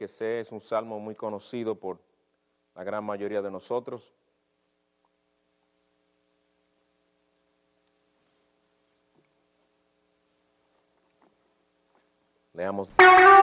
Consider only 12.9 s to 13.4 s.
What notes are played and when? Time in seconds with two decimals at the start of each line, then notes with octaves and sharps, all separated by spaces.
12.99 F#4
13.17 F#4
13.26 G4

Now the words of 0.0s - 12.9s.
que sé es un salmo muy conocido por la gran mayoría de nosotros. Leamos